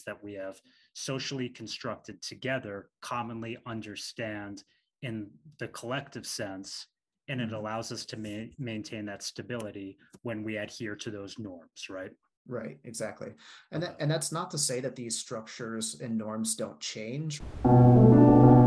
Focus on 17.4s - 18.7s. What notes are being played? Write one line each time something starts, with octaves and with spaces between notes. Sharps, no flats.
B2
B2
A3
D4
B2
B2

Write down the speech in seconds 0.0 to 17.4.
that we have socially constructed together, commonly understand in the collective sense, and it mm-hmm. allows us to ma- maintain that stability when we adhere to those norms, right? Right, exactly. And that, and that's not to say that these structures and norms don't change